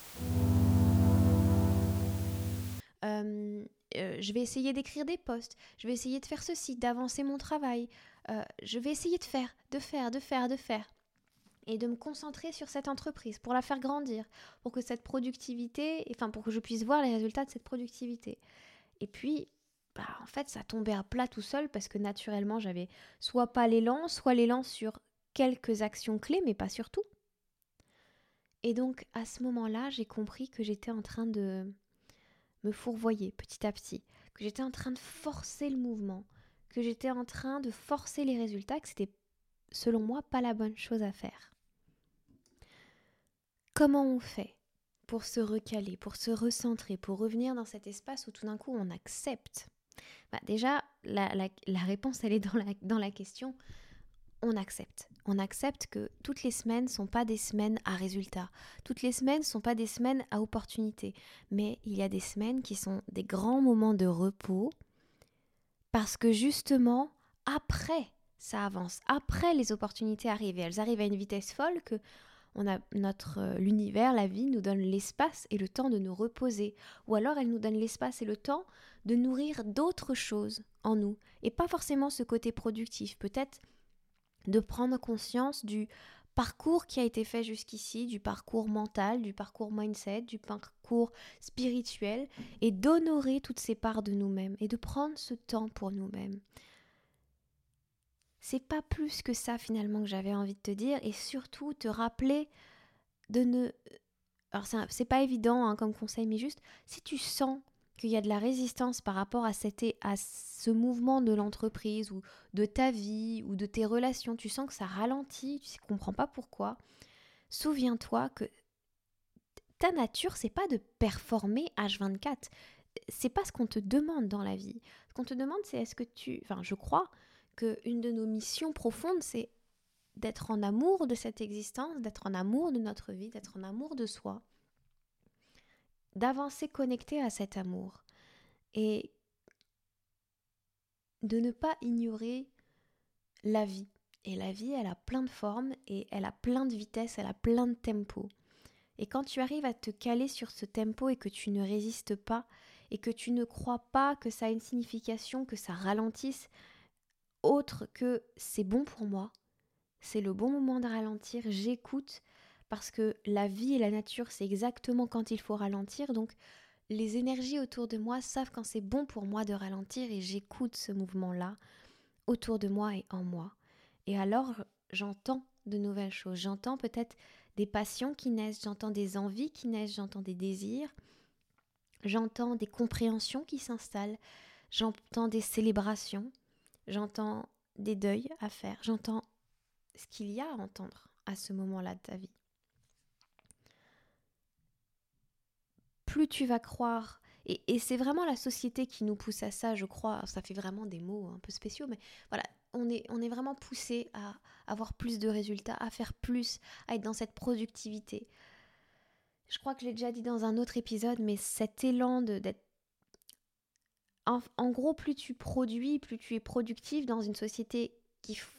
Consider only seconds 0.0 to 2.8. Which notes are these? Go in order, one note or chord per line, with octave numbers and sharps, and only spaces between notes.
E2 G2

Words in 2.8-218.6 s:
Euh, euh, je vais essayer d'écrire des posts, je vais essayer de faire ceci, d'avancer mon travail, euh, je vais essayer de faire, de faire, de faire, de faire. Et de me concentrer sur cette entreprise pour la faire grandir, pour que cette productivité, enfin pour que je puisse voir les résultats de cette productivité. Et puis, bah, en fait, ça tombait à plat tout seul parce que naturellement, j'avais soit pas l'élan, soit l'élan sur quelques actions clés, mais pas sur tout. Et donc, à ce moment-là, j'ai compris que j'étais en train de me fourvoyer petit à petit, que j'étais en train de forcer le mouvement, que j'étais en train de forcer les résultats, que c'était selon moi pas la bonne chose à faire. Comment on fait pour se recaler, pour se recentrer, pour revenir dans cet espace où tout d'un coup on accepte? Bah Déjà, la, réponse elle est dans la question on accepte. On accepte que toutes les semaines ne sont pas des semaines à résultat. Toutes les semaines ne sont pas des semaines à opportunité. Mais il y a des semaines qui sont des grands moments de repos parce que justement, après, ça avance. Après, les opportunités arrivent. elles arrivent à une vitesse folle que euh, l'univers, la vie nous donne l'espace et le temps de nous reposer ou alors elle nous donne l'espace et le temps de nourrir d'autres choses en nous et pas forcément ce côté productif, peut-être de prendre conscience du parcours qui a été fait jusqu'ici, du parcours mental, du parcours mindset, du parcours spirituel, et d'honorer toutes ces parts de nous-mêmes et de prendre ce temps pour nous-mêmes. C'est pas plus que ça finalement que j'avais envie de te dire, et surtout te rappeler de ne. Alors c'est pas évident hein, comme conseil, mais juste si tu sens qu'il y a de la résistance par rapport à, cette, à ce mouvement de l'entreprise ou de ta vie ou de tes relations, tu sens que ça ralentit, tu ne comprends pas pourquoi, souviens-toi que ta nature, c'est pas de performer H24. C'est pas ce qu'on te demande dans la vie. Ce qu'on te demande, c'est est-ce que tu. Enfin, je crois qu'une de nos missions profondes, c'est d'être en amour de cette existence, d'être en amour de notre vie, d'être en amour de soi d'avancer connecté à cet amour et de ne pas ignorer la vie. Et la vie, elle a plein de formes et elle a plein de vitesses, elle a plein de tempo. Et quand tu arrives à te caler sur ce tempo et que tu ne résistes pas et que tu ne crois pas que ça a une signification, que ça ralentisse, autre que c'est bon pour moi, c'est le bon moment de ralentir, j'écoute, parce que la vie et la nature, c'est exactement quand il faut ralentir. Donc, les énergies autour de moi savent quand c'est bon pour moi de ralentir et j'écoute ce mouvement-là autour de moi et en moi. Et alors, j'entends de nouvelles choses. J'entends peut-être des passions qui naissent, j'entends des envies qui naissent, j'entends des désirs, j'entends des compréhensions qui s'installent, j'entends des célébrations, j'entends des deuils à faire, j'entends ce qu'il y a à entendre à ce moment-là de ta vie. Plus tu vas croire, et, c'est vraiment la société qui nous pousse à ça, je crois, ça fait vraiment des mots un peu spéciaux, mais voilà, on est, on est vraiment poussé à avoir plus de résultats, à faire plus, à être dans cette productivité. Je crois que je l'ai déjà dit dans un autre épisode, mais cet élan d'être en, en, gros, plus tu produis, plus tu es productif dans une société qui,